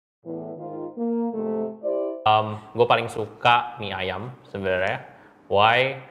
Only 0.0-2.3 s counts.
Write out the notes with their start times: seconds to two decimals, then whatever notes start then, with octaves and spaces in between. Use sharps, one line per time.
0.25 E2 A2 E3
0.57 G#2 D#3 F4
0.96 A#3
1.33 F2 G#2 C3 A3
1.83 E4 G4 C5 D5